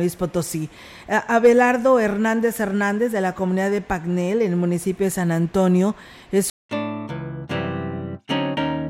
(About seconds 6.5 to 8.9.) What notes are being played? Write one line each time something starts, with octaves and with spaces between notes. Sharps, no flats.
A2 D4
C#2 E3
F#2 C3 E3 G3 C4
D3 F#3 C4 C#4 D#4
D#2 C#4 D#4 A#4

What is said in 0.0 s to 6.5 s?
Luis Potosí. Abelardo Hernández Hernández de la comunidad de Pagnel en el municipio de San Antonio es